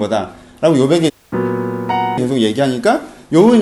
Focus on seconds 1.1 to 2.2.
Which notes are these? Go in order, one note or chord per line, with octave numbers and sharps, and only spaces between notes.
A#2 F#3 B3
F#5 A#5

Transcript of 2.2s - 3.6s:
계속 얘기하니까 요은